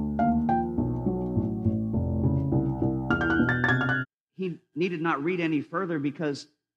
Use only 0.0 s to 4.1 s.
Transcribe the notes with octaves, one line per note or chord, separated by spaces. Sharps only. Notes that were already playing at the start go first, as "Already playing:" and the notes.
Already playing: D2
D#2 F5
F3 G5
B1
F#3
A1
A1
F1
C#3
C2
C2
E2 F6
G6
F#6
B2
A6
A6
C3 G#6
F6
F#6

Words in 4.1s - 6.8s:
he needed not read any further because